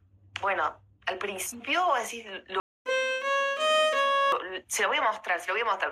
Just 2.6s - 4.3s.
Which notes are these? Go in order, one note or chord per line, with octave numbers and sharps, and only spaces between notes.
C5
C#5
D#5
C#5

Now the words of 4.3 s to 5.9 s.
se lo voy a mostrar, se lo voy a mostrar.